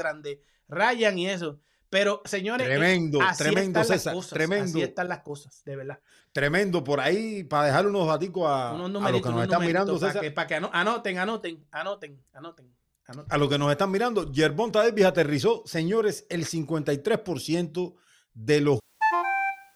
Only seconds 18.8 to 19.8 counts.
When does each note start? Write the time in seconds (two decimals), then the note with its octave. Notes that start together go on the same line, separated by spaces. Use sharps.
19.01 A5
19.12 F4
19.23 G5